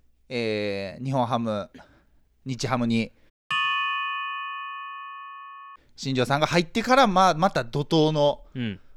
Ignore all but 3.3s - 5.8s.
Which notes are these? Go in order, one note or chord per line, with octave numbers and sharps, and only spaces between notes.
C#6 D#6 A6 D#7 F7 F#7